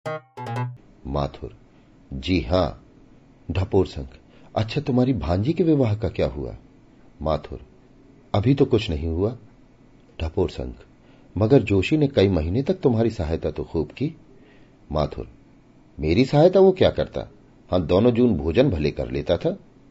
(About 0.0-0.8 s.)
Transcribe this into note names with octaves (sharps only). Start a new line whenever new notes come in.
D#3
B2
A#2
B2